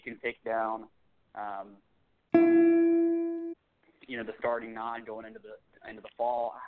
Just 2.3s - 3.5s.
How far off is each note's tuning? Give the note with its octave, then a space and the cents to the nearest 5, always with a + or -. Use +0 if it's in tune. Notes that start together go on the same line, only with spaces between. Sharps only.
E4 +30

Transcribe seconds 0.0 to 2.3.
can take down, um,